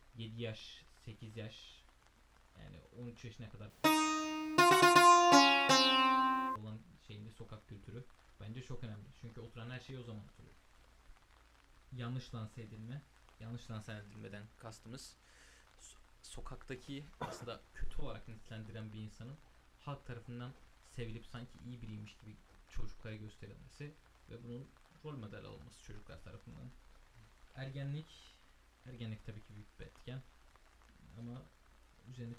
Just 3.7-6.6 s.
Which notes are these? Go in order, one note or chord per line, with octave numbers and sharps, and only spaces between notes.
D#4
F4
F#4
F4
F4
C#4
C4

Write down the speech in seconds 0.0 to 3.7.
7 yaş, 8 yaş yani 13 yaşına kadar